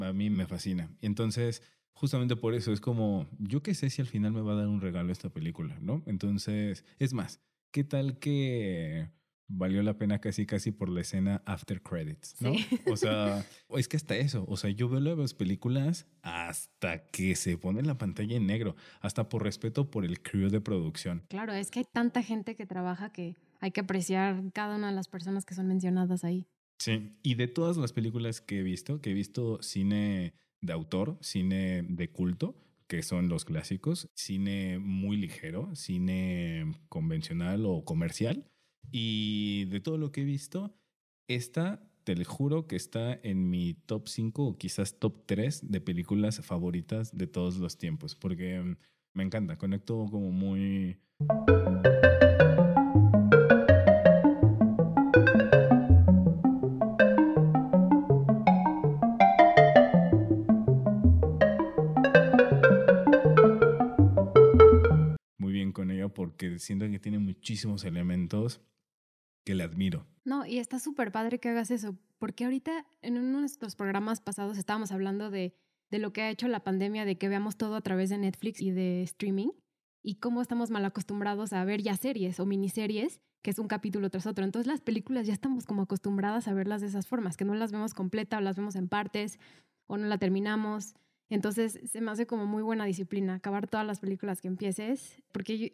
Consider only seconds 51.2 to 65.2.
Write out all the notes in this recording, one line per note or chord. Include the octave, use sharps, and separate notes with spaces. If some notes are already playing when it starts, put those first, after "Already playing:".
Already playing: D3
A3
F#2 A4 B4
F#3
C3 C5 D5
F2 C5 D5
F2 C5 D5
D#3 B4 C#5
F3
C#4
G#2
G#3
D3 A#4 C5
A#3 B4 C#5
F#2 C#5 D#5
G3 D#5 F5
F3 C#5 D#5
D4
A2
A3
E3
C#4
A2 B4
C5
A3
C#5
C#3 C5 D5
B3
F2
F#3
E3
C4
C3
A3
G#3 C5 D5
D#4
D#3
C4
F#3
D4
C#3
A3
F#3 F#5 G#5
D#4
D3
A#3
G3 F5 G5
E4 D#5 F5
D3 D#5 F5
B3 D5 E5
F3
A2
A2
A3
C3
G#3
E2
D#3
G#3 C#5 D#5
E4
D#3
C4
C#5
E3 C5 D5
B3
B4 C#5
C#3
A#4 C5
G3
F#3 B4 C#5
D4
C5 D5
D#3
A4 B4
A3
D3 A#4
B3
G2
G3
C3 A4
E2
A4
E2
A#4
D#3